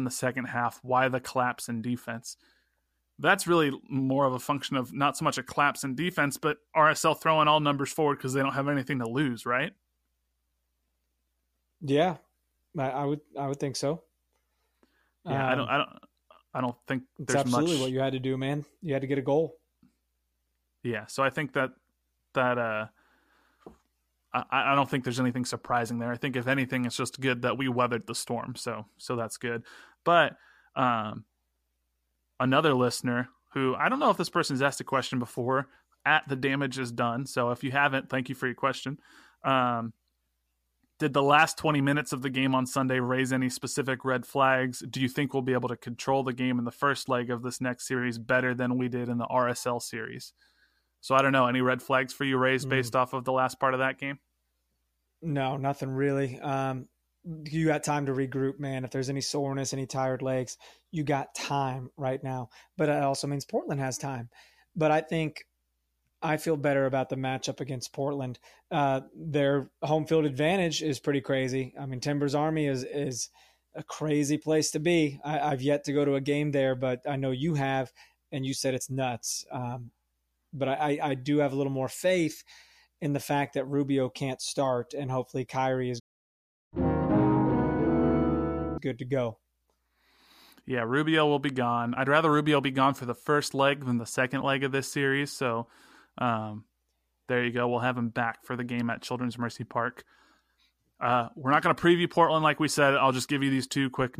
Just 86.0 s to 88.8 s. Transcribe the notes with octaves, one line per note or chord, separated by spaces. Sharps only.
D#2 D#3 F#3 C4 F4
C3 D#3 G#3 D#4
D2 D#3 A#3 B3 F#4 B4
E4 A4